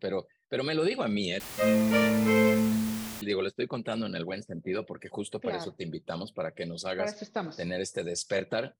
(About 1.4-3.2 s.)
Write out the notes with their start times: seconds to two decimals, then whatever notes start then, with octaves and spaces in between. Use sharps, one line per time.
1.57 A2 A3 C5 D#5
1.91 A#4 D5
2.25 A4 C5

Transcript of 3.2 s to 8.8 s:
digo, lo estoy contando en el buen sentido porque justo para eso te invitamos, para que nos hagas tener este despertar.